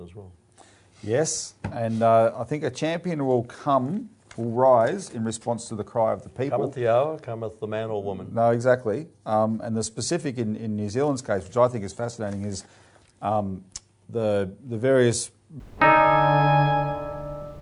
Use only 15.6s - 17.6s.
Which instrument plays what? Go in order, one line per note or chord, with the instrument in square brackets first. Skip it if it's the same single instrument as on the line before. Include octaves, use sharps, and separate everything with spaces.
[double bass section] D3 [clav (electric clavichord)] D#4 [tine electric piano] D5 E6 [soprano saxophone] G#5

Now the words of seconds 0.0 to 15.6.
as well. Yes, and uh, I think a champion will come, will rise in response to the cry of the people. Cometh the hour, cometh the man or woman. No, exactly. Um, and the specific in, in New Zealand's case, which I think is fascinating, is um, the the various